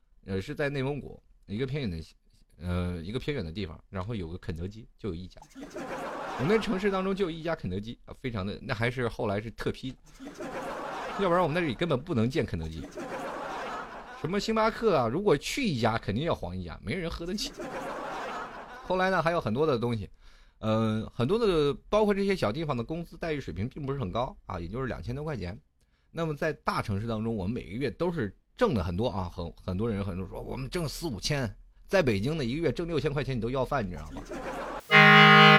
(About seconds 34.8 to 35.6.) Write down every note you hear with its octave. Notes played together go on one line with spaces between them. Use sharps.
D#3 G#3 G#4